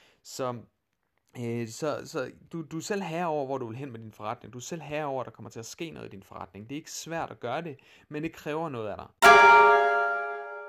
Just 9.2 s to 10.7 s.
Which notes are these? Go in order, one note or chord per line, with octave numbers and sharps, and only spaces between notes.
G#4 D5 F5 A#5